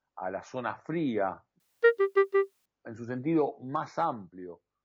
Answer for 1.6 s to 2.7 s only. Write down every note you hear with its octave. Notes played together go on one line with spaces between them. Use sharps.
A#4
G4
G4
G4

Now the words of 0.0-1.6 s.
a la zona fría,